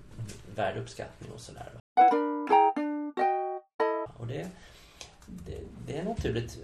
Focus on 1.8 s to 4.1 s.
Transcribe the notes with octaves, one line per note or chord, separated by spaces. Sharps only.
E4 B4 F#5
D4 A#4 B5
E4 G#4 G5 A#5
D4
F#4 D#5 G5
E4 A4 D#5 B5